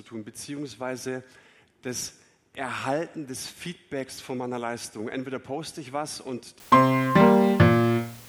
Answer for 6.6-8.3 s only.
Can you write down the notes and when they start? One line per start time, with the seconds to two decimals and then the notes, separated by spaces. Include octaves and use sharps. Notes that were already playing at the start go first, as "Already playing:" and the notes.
6.72 C3 C6
7.15 G3 A#3
7.60 A#2